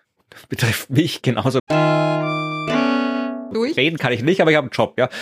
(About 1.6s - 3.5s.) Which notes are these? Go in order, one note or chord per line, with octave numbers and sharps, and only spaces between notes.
D#3 F4 E5 G#5
D6
A3 B3 C#4 D5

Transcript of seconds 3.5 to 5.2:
Durch? Reden kann ich nicht, aber ich habe einen Job, ja.